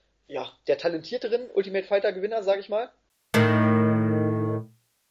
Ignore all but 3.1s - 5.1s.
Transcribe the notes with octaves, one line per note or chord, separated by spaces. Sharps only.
A2 D#3